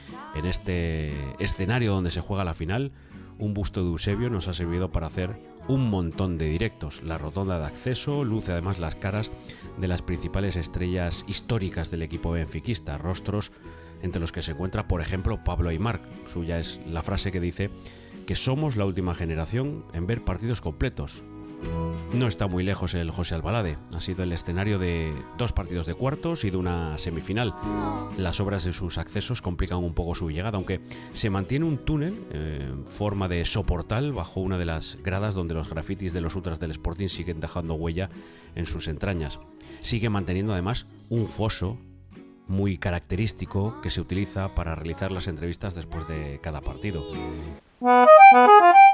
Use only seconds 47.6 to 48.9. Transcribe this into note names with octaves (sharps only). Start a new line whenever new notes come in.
B3
D#5
G5
B3
G#4
F4
G5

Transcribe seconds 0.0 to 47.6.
En este escenario donde se juega la final, un busto de Eusebio nos ha servido para hacer un montón de directos. La rotonda de acceso luce además las caras de las principales estrellas históricas del equipo benfiquista, rostros entre los que se encuentra, por ejemplo, Pablo Aymar. Suya es la frase que dice que somos la última generación en ver partidos completos. No está muy lejos el José Albalade. Ha sido el escenario de dos partidos de cuartos y de una semifinal. Las obras de sus accesos complican un poco su llegada, aunque se mantiene un túnel en forma de soportal bajo una de las gradas donde los grafitis de los ultras del Sporting siguen dejando huella en sus entrañas. Sigue manteniendo además un foso muy característico que se utiliza para realizar las entrevistas después de cada partido.